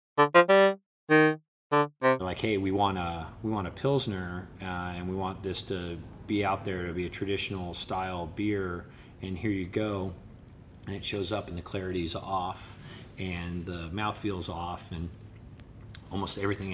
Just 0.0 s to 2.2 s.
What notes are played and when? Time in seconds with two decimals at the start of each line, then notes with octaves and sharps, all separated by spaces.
0.18 D3
0.35 F3
0.49 G3
1.11 D#3
1.72 D3
2.03 C3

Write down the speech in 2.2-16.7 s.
like, hey, we want a we want a pilsner, uh, and we want this to be out there to be a traditional style beer, and here you go, and it shows up and the clarity's off, and the mouth feels off, and almost everything